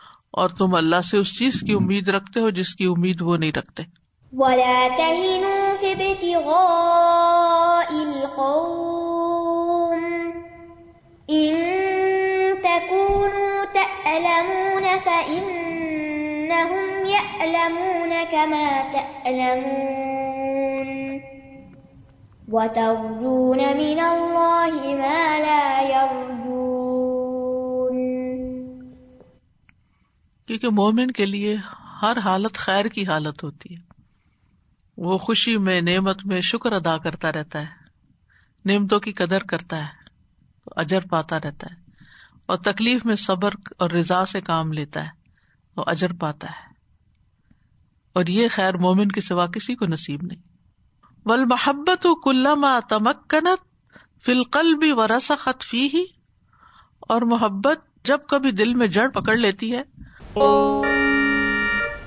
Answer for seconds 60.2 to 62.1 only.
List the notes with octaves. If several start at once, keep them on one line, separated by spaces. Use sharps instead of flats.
G#3 C#4
A#4 D5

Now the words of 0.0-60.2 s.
اور تم اللہ سے اس چیز کی امید رکھتے ہو جس کی امید وہ نہیں رکھتے۔ ولا تهنوا في ابتغاء القوم إن تكونوا تألمون فإنهم يألمون كما تألمون وترجون من الله ما لا يرجون کیونکہ مومن کے لیے ہر حالت خیر کی حالت ہوتی ہے۔ وہ خوشی میں، نعمت میں شکر ادا کرتا رہتا ہے۔ نعمتوں کی قدر کرتا ہے تو اجر پاتا رہتا ہے۔ اور تکلیف میں صبر اور رضا سے کام لیتا ہے، وہ اجر پاتا ہے۔ اور یہ خیر مومن کے سوا کسی کو نصیب نہیں۔ ول محبت و کلّا تمکنت فلقل بھی ورث خط فی ہی اور محبت جب کبھی دل میں جڑ پکڑ لیتی ہے